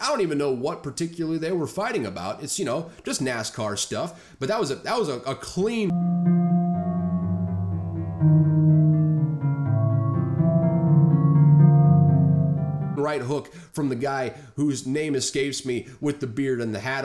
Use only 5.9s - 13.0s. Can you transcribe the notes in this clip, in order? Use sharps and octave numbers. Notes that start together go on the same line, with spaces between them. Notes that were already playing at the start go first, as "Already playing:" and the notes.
Already playing: F3
D4
F3
F3
F#2
F#2
G2
G2
E2
E2
D#3
D#3
A3
D4
C#3
C#3
A2
C#4
F2
E3
A#3
D3
C#4
A#3
F3
G2
C3
A3
G3
G3